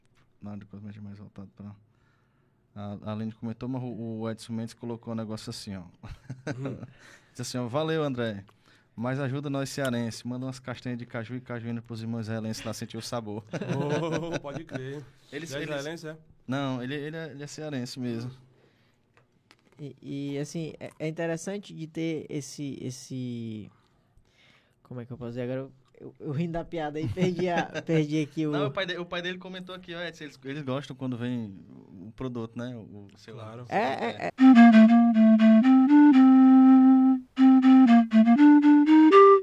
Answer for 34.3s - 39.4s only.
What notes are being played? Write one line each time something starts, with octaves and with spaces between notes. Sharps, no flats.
C4
A#3
A3
A#3
A3
A3
C4
D4
C4
C4
C4
A#3
A3
A#3
D4
D4
D#4
G4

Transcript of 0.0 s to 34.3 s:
Nada de coisa mais voltado pra. A, a Aline comentou, mas o, o Edson Mendes colocou um negócio assim, ó. Diz assim, ó, valeu, André. Mas ajuda nós cearense. Manda umas castanhas de caju e cajuína pros irmãos israelenses lá sentir o sabor. Oh, pode crer. Eles, Já é israelense, é? Não, ele, ele, é, ele é cearense mesmo. E, e, assim, é, é interessante de ter esse, esse... Como é que eu posso dizer? Agora eu, eu, eu rindo da piada aí, perdi, a, perdi aqui o... Não, o pai, de- o pai dele comentou aqui, ó, Edson, eles, eles gostam quando vem o produto, né? O, o- sei lá. Claro. É, é,